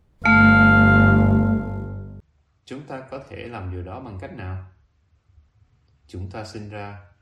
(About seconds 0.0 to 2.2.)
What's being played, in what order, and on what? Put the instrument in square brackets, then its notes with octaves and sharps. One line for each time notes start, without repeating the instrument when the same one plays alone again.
[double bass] G1 [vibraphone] A3 [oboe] F5